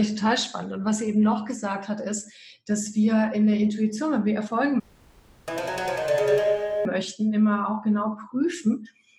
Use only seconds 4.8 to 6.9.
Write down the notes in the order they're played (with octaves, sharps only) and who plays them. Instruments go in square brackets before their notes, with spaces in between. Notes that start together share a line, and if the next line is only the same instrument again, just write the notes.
[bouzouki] E3
F3
F#3
F#3
F3
D#3
D3
C#3
G3
G#3